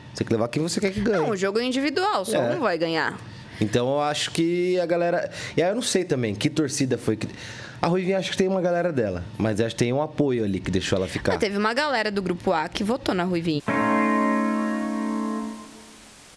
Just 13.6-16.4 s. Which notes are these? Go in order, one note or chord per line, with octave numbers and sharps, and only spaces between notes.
A3 C#4 D#4 F4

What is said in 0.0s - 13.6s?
Você tem que levar quem você quer que ganhe. Não, o jogo é individual, só É. um vai ganhar. Então eu acho que a galera. E aí eu não sei também que torcida foi que. A Ruivinha acho que tem uma galera dela, mas acho que tem um apoio ali que deixou ela ficar. Ah, teve uma galera do grupo A que votou na Ruivinha.